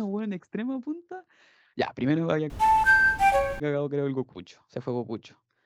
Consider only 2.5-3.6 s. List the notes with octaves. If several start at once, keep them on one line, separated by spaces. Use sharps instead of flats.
A5
G6
G5
C#5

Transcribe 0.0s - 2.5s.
weón de extrema punta. Ya, primero había